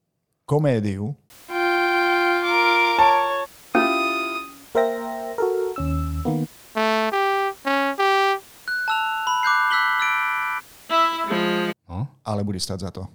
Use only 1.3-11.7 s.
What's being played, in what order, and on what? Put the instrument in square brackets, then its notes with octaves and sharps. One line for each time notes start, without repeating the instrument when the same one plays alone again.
[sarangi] F4 [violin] G5
[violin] A#4 D6
[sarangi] C#5 [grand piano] A5
[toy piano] C#4 [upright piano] E4 F4 G4 [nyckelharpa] D#6
[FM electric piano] A#3 A#4 C5 E5 G5 A#6
F#4 A4 A#4
D#2 C#4 E6
D#3 A#3 B3
[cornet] A3
G4
C#4
G4
[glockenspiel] F#6
A5 E6 F7
B5
D6 F#6 G6 C7
E6 F#6 B6 F#7 G7
E6 A6 D7
[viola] E4 E5
F3 G#3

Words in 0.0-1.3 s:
komédiu,